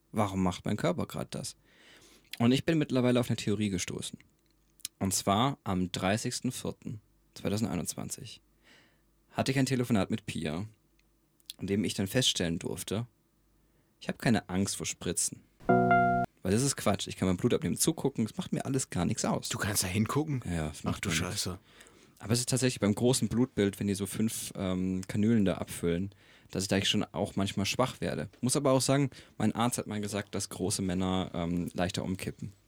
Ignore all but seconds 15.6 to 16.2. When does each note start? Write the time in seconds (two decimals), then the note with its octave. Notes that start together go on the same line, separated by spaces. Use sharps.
15.69 B2 F#3 B3 F5
15.91 F5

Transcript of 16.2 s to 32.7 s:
Weil das ist Quatsch. Ich kann mein Blut abnehmen, zugucken, es macht mir alles gar nichts aus. Du kannst da hingucken? Ja, Ach du Scheiße. Aber es ist tatsächlich beim großen Blutbild, wenn die so fünf ähm, Kanülen da abfüllen, dass ich da schon auch manchmal schwach werde. Muss aber auch sagen, mein Arzt hat mal gesagt, dass große Männer ähm, leichter umkippen.